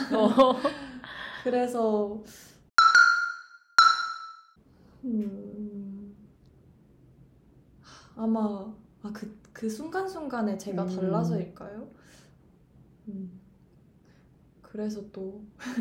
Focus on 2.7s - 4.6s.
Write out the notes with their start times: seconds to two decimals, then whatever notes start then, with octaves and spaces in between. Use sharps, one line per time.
2.78 E6
2.95 F6
3.78 E6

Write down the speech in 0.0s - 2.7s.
어, 그래서